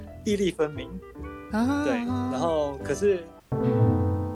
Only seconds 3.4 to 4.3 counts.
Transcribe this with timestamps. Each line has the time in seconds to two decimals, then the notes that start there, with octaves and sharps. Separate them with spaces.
3.52 C3 A3
3.60 B2 B3
3.68 C4
3.74 A2 D#4
3.85 F#2 B3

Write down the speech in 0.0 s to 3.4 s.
粒粒分明，对，然后可是